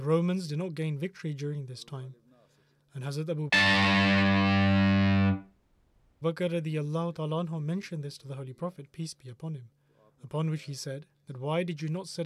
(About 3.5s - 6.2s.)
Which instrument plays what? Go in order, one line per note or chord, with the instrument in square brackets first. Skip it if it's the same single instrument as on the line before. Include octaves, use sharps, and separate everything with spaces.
[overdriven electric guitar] G2 A5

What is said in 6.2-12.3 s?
Bakr radiallahu ta'ala mentioned this to the Holy Prophet, peace be upon him. Upon which he said, that why did you not set